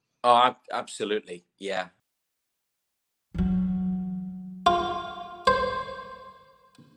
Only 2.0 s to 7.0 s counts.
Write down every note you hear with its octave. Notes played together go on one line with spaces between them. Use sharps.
E3 F#3
F4
C5